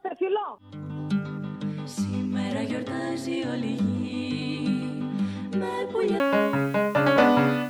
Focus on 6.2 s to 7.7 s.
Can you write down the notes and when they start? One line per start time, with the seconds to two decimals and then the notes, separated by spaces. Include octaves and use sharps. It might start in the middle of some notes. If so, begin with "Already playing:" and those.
Already playing: C#4
6.33 G#3
6.53 C#3
6.74 G#3
6.95 C#3 D4
7.06 C#4
7.16 G#3 B3 D4
7.37 C#3